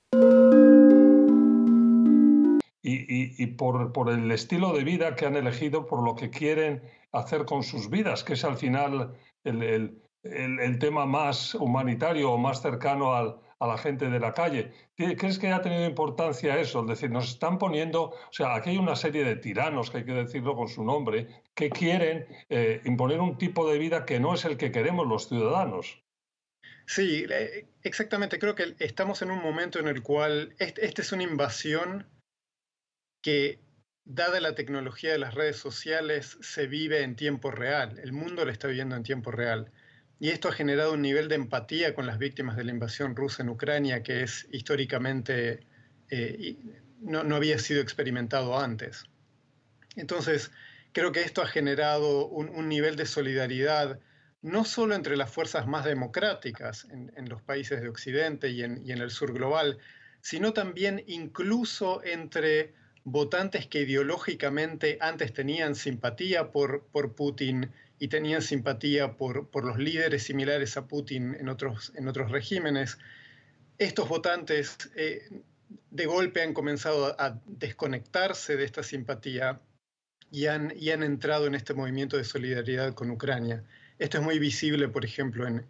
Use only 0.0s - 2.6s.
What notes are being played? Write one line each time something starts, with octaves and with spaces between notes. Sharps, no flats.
A#3 C5
A#4
C5
D4
G4
A#3
A#3
D4
F4